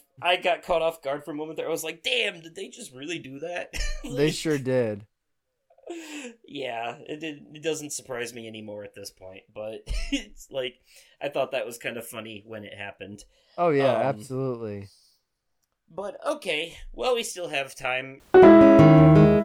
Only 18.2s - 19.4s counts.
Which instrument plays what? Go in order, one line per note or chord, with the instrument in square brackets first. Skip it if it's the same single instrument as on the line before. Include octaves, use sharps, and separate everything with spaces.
[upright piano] F#4
[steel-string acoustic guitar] G#3 [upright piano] E4
[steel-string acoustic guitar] C#4
D#3
D#2
G#3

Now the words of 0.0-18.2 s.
I got caught off guard for a moment there. I was like, "Damn, did they just really do that?" They sure did. Yeah, it did, it doesn't surprise me anymore at this point, but it's like I thought that was kind of funny when it happened. Oh yeah, Um, absolutely. But okay, well, we still have time.